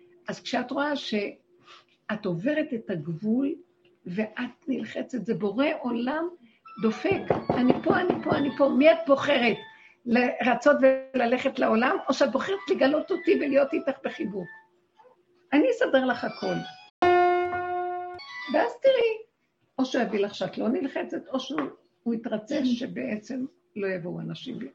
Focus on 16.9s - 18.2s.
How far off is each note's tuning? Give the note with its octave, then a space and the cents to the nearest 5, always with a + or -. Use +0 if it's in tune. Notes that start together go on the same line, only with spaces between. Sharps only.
F4 +30
F4 +40